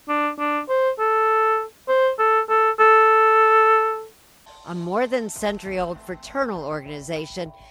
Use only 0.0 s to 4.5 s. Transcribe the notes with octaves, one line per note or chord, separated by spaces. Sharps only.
D4
D4
C5
A4
C5
A4
A4
A4